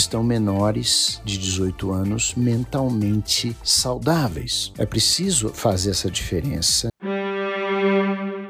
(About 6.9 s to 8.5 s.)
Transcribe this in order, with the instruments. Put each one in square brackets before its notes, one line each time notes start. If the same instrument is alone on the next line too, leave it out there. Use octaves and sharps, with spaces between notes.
[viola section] G3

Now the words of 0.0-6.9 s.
estão menores de 18 anos mentalmente saudáveis. É preciso fazer essa diferença